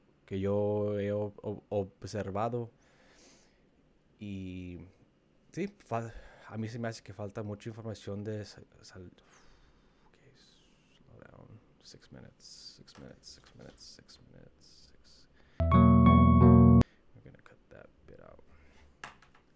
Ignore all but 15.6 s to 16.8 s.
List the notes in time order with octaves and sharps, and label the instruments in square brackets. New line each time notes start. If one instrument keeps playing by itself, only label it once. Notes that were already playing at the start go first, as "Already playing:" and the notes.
Already playing: [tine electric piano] E2 E5
B2 F#3 A#3 C#6
E2 C#6
B2 F#3 A#3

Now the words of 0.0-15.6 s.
que yo he observado. Y sí, a mí se me hace que falta mucha información de sal okay, slow down. Six minutes, six minutes, six minutes, six minutes, six.